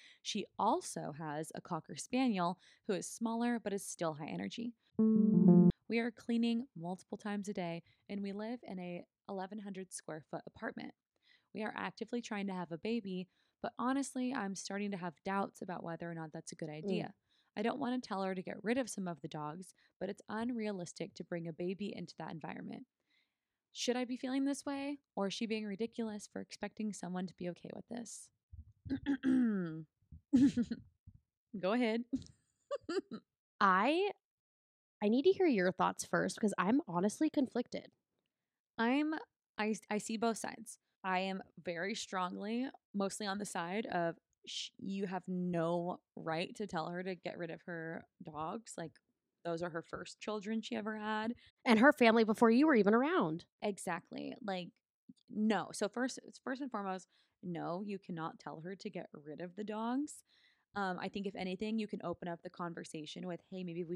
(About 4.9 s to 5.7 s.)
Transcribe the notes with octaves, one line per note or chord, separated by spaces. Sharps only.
A3
G3
F3
F#3
F3